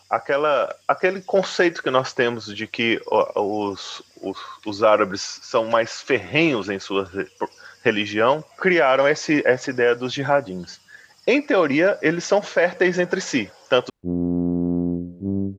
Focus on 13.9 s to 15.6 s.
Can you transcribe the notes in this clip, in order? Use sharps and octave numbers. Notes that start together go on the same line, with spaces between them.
F2
G2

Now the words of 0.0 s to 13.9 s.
aquela, aquele conceito que nós temos de que os, os, os árabes são mais ferrenhos em sua religião, criaram esse, essa ideia dos jihadins. Em teoria, eles são férteis entre si, tanto